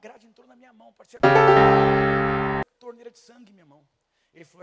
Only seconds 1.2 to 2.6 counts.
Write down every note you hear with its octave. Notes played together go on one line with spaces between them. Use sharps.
C#3 G4
A4
G4
C#2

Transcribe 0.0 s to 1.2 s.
grade entrou na minha mão, parecia